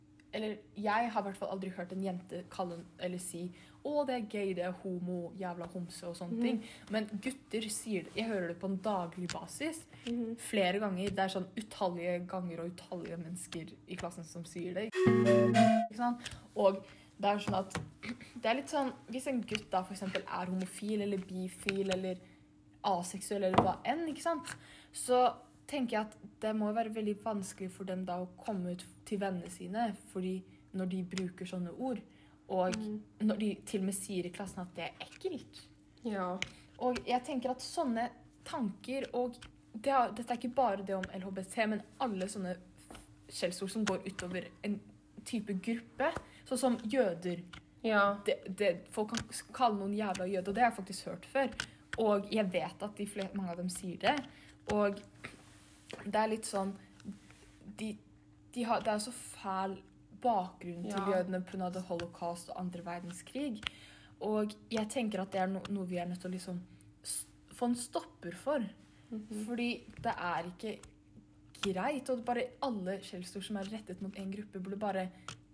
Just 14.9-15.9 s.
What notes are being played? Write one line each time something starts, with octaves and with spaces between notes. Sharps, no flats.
F#4
A#2 G#3 A#3
F#4 D5
A3 F5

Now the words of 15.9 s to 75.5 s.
ikke sant? Og det er sånn at, det er litt sånn, hvis en gutt da eksempel er homofil eller bifil eller aseksuell eller hva enn, ikke sant? Så tenker jeg at det må være veldig vanskelig for dem da å komme ut til vennene sine, fordi når de bruker sånne ord, og mm. når de til og med sier i klassen at det er ekkelt. Ja. Og jeg tenker at sånne tanker, og det er, dette er ikke bare det om LHBT, men alle sånne skjellsord som går utover en type gruppe, sånn som jøder. ja. Det, det, folk kan kalle noen jævla jøde, og det har jeg faktisk hørt før. Og jeg vet at de flere, mange av dem sier det. Og det er litt sånn de, de har, Det er så fæl bakgrunn til Ja. jødene pga. holocaust og andre verdenskrig. Og jeg tenker at det er no, noe vi er nødt til å liksom få en stopper for. Mhm. Fordi det er ikke greit. Og bare alle skjellsord som er rettet mot en gruppe, burde bare